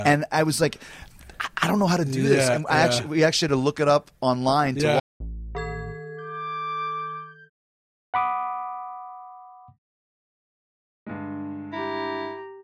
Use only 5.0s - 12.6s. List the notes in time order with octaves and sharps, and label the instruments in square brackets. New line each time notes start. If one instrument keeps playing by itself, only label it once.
[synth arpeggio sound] A1
[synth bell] D#3 A4 G#6
[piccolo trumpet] D6 [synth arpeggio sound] G6
[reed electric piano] F#5 B5 D6 D#6
[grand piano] G2 D3 G#3
[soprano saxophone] E4 [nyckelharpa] G4 A#5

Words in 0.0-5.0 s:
And I was like, I- don't know how to do this. Yeah, And I yeah. actually, we actually had to look it up online to Yeah.